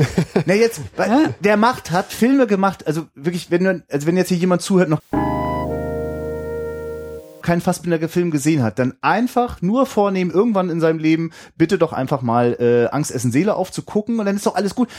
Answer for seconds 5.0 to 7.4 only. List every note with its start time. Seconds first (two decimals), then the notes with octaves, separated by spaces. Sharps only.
5.13 D#2 C3 D#3 F3 G#3 D4 D#4 B5
5.68 A#4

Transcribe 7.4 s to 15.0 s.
keinen Fassbinder-Film gesehen hat, dann einfach nur vornehmen, irgendwann in seinem Leben, bitte doch einfach mal äh, Angst, Essen, Seele aufzugucken und dann ist doch alles gut.